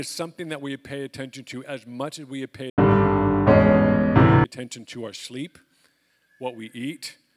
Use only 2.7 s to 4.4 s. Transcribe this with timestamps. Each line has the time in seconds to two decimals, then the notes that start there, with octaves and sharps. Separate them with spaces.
2.78 G#1 G2 D3 G3
3.46 E2 B2 G#3 C#4
4.16 D2 C3 E3